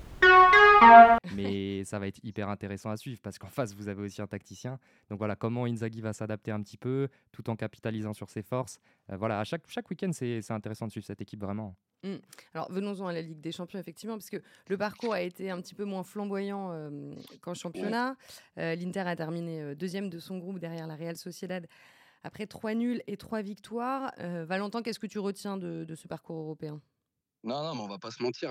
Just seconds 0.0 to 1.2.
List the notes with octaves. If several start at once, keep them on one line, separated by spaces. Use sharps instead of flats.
F#4
G#4
A#3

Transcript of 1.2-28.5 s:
mais et ça va être hyper intéressant à suivre parce qu'en face, vous avez aussi un tacticien. Donc voilà, comment Inzaghi va s'adapter un petit peu tout en capitalisant sur ses forces. Euh, voilà, à chaque, chaque week-end, c'est intéressant de suivre cette équipe vraiment. Mmh. Alors venons-en à la Ligue des Champions, effectivement, parce que le parcours a été un petit peu moins flamboyant euh, qu'en championnat. Euh, L'Inter a terminé deuxième de son groupe derrière la Real Sociedad après trois nuls et trois victoires. Valentin, qu'est-ce que tu retiens de ce parcours européen? Non, non, mais on va pas se mentir.